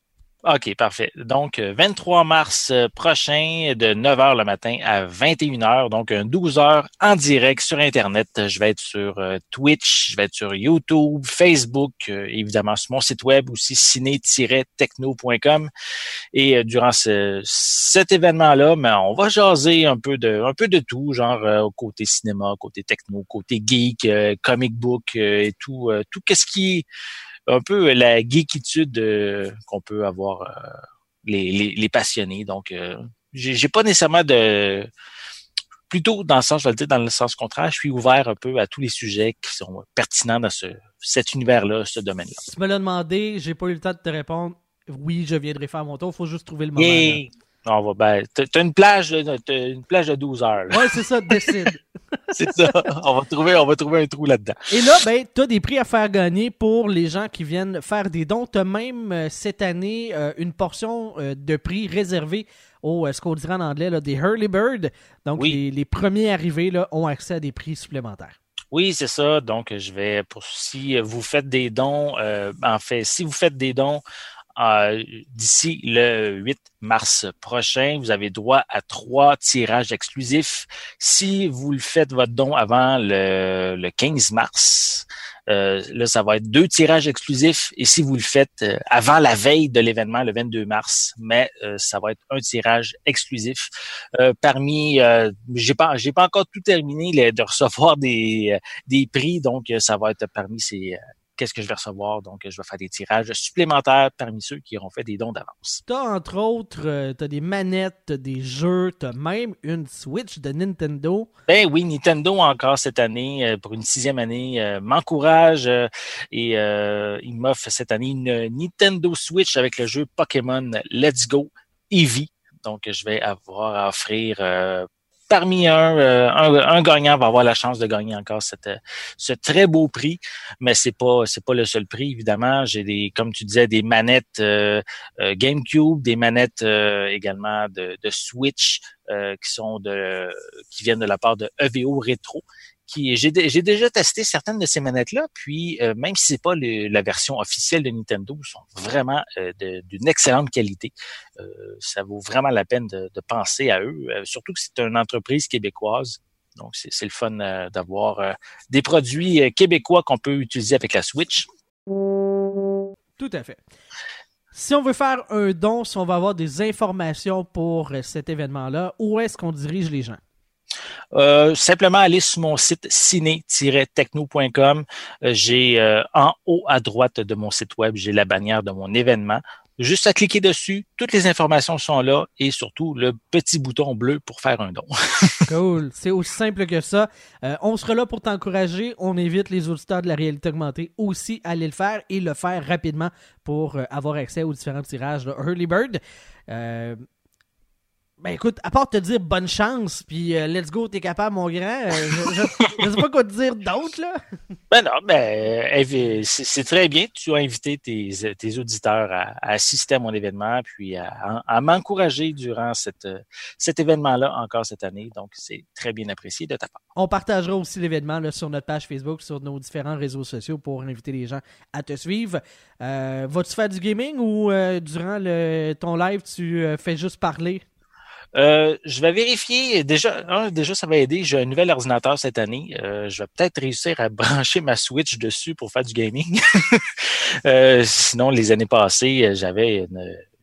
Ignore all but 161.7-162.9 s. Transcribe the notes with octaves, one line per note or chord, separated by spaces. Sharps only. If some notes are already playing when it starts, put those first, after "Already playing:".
G3
G3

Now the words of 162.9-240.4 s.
Tout à fait. Si on veut faire un don, si on veut avoir des informations pour cet événement-là, où est-ce qu'on dirige les gens? Euh, simplement aller sur mon site ciné-techno.com. Euh, j'ai euh, en haut à droite de mon site web, j'ai la bannière de mon événement. Juste à cliquer dessus, toutes les informations sont là et surtout le petit bouton bleu pour faire un don. Cool. C'est aussi simple que ça. On sera là pour t'encourager. On invite les auditeurs de la réalité augmentée aussi à aller le faire et le faire rapidement pour avoir accès aux différents tirages de Early Bird. Ben écoute, à part te dire bonne chance, puis euh, let's go, t'es capable, mon grand, euh, je, je, je sais pas quoi te dire d'autre, là. Ben non, ben euh, c'est très bien. Tu as invité tes, tes auditeurs à, à assister à mon événement, puis à, à m'encourager durant cette, cet événement-là encore cette année. Donc, c'est très bien apprécié de ta part. On partagera aussi l'événement sur notre page Facebook, sur nos différents réseaux sociaux pour inviter les gens à te suivre. Euh, Vas-tu faire du gaming ou durant le, ton live, tu fais juste parler? Euh, je vais vérifier. Déjà, un, déjà, ça va aider. J'ai un nouvel ordinateur cette année. Euh, je vais peut-être réussir à brancher ma Switch dessus pour faire du gaming. euh, sinon, les années passées, j'avais une,